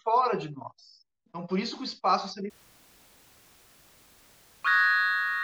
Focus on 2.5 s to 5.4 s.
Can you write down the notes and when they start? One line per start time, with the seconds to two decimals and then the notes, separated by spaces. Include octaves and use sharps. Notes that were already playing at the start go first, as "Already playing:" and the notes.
4.64 C#6 D#6 F6 F#6 G#6 A#6